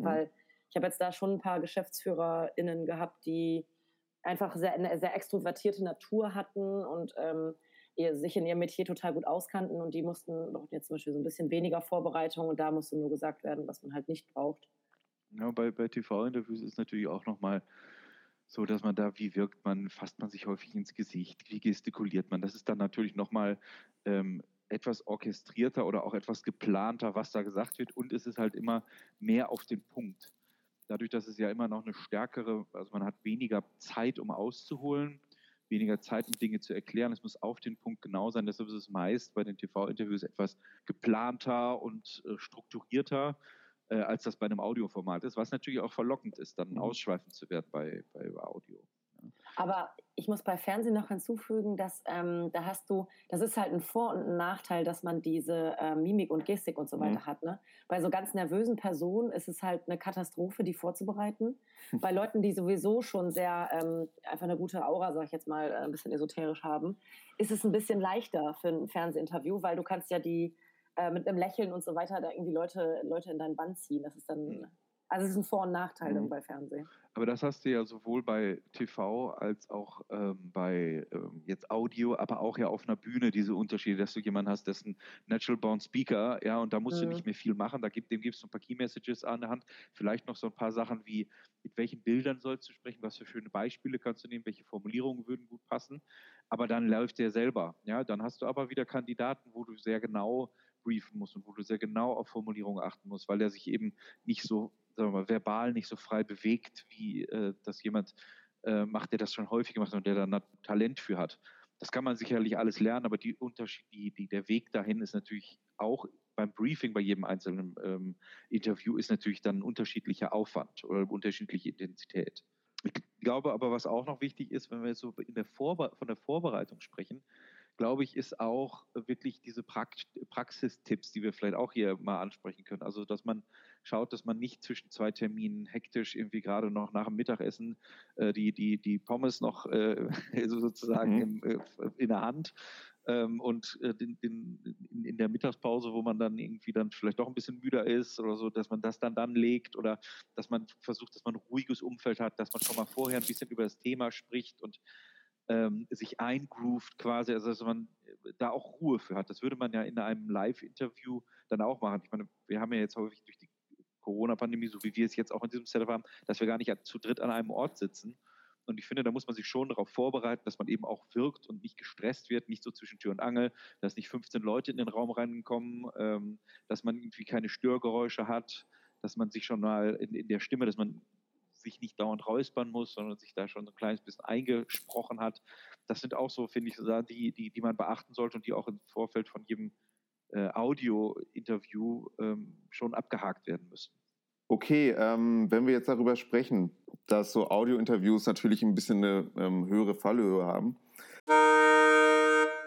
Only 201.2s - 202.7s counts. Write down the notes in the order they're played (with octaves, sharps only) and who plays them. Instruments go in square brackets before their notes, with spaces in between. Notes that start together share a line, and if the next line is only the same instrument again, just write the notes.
[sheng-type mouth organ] D#4 A#4